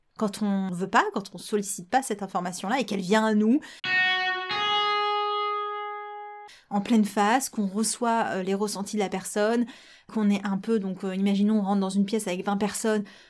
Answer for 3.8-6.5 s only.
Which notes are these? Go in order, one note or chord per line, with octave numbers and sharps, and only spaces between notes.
F#4
G#4